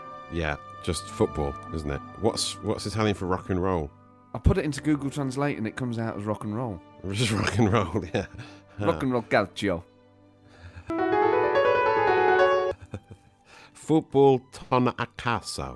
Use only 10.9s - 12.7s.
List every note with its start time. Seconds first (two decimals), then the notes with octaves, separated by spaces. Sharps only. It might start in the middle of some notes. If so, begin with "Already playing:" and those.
Already playing: E4
10.98 F#4
11.12 G#4
11.22 A4
11.33 B4
11.43 D5
11.55 C#5
11.65 B4
11.75 B4
11.86 A4
11.97 G#4
12.07 F#4
12.17 G#4
12.28 F#4
12.39 C#5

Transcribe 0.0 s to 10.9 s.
Yeah, just football, isn't it? What's what's Italian for rock and roll? I put it into Google Translate and it comes out as rock and roll. Just rock and roll, yeah. Rock and Roll Calcio.